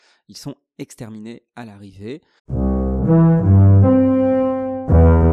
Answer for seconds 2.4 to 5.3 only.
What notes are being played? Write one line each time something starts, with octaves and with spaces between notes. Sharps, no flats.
C2
E3
G2
C4
E2